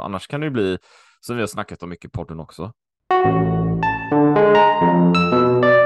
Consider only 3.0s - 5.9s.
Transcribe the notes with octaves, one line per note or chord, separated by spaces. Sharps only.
F#4
A1
A5
D3
G#3
A#5
F2
E6
B2
D5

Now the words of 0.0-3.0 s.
Va? Annars kan det ju bli, som vi har snackat om mycket i podden också,